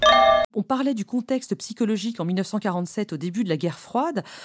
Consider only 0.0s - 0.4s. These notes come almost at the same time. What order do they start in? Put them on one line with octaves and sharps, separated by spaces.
D#5 D6 E5 G5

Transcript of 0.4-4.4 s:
On parlait du contexte psychologique en 1947 au début de la guerre froide.